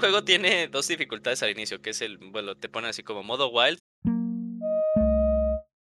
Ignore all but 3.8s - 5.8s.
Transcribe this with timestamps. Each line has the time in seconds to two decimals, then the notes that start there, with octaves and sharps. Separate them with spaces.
4.05 F#3 A#3
4.63 D#5
4.96 C2 A3